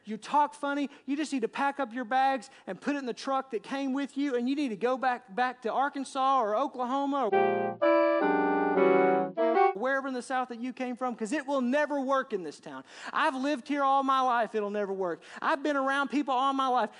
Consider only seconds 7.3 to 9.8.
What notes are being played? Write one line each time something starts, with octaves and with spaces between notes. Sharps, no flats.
A#2 F3 G#3 G4
E4 D5
F#2 G#3 D4 G4
E3 F#3 G3 C#4 F#4
A#3 E4
F#4 G4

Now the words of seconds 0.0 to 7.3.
You talk funny. You just need to pack up your bags and put it in the truck that came with you, and you need to go back, back to Arkansas or Oklahoma or